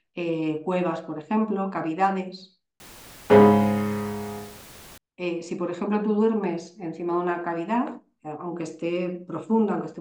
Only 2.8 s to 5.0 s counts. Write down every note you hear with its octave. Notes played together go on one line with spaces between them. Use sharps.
G#2 C#3 G#3 C#4 C5 B5